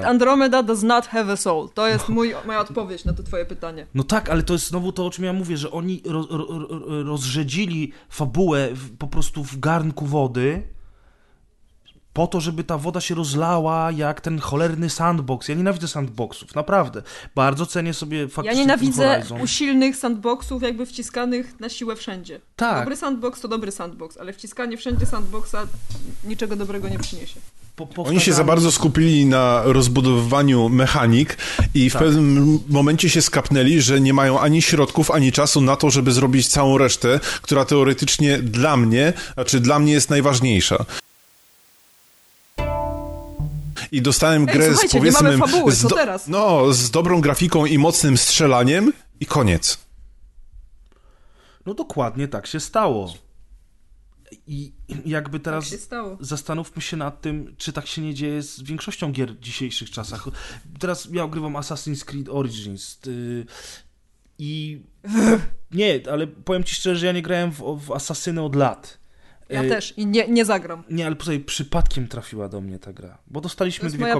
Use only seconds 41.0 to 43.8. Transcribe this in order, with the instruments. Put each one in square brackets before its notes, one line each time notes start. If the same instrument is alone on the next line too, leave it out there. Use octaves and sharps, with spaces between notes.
[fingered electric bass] E1 D#2 C3 [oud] D4 E4
[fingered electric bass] E1 D3 D#3